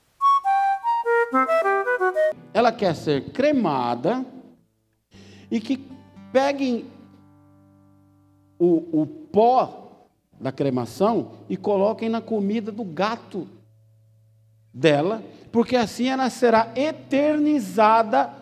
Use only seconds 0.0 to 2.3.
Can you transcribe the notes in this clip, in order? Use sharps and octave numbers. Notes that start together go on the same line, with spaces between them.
C#6
G5
A#5
A#4
C4
E5
G4
B4
F#4
D#5